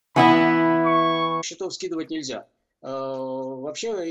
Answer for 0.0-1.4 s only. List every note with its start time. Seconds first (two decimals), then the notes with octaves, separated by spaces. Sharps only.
0.16 E3 B3 E4 B5
0.86 C#6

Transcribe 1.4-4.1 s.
счетов скидывать нельзя. Э, вообще